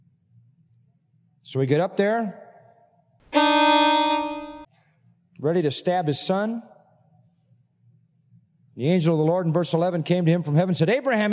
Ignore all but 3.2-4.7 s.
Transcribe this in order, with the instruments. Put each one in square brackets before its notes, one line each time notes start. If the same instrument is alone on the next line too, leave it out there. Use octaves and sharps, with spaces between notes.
[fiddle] D4 D#4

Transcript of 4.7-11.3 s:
ready to stab his son. The angel of the Lord in verse 11 came to him from heaven said, Abraham,